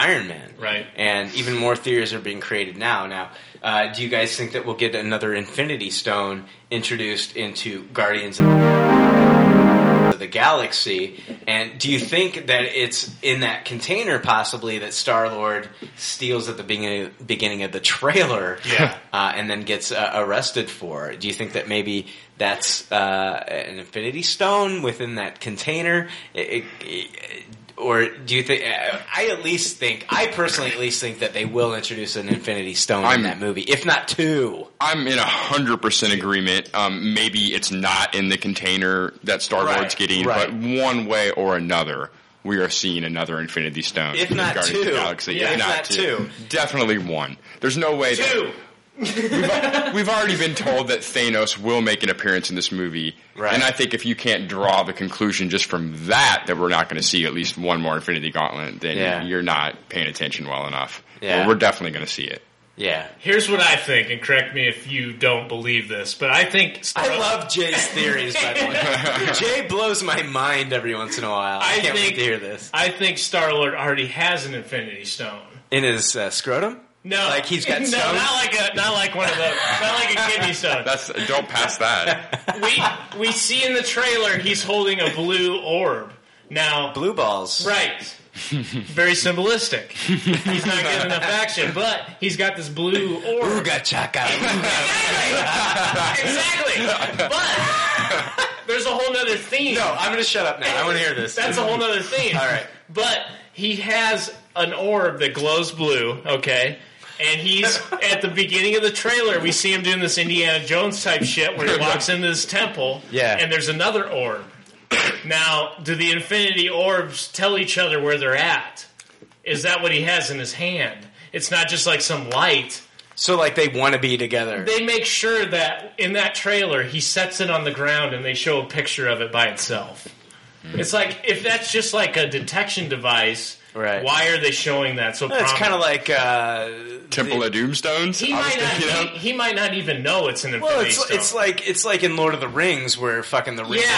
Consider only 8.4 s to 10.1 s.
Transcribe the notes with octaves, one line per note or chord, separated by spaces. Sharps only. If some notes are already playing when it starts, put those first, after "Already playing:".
Already playing: D#3 G3
G3 A#3
G#3 C4
G3 A#3